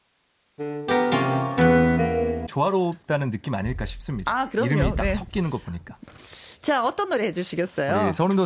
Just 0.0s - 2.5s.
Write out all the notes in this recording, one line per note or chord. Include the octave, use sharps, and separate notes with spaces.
D3
B3 G4 A#4
C3 A#3 C#4 F4
E2 B3 B4
A#3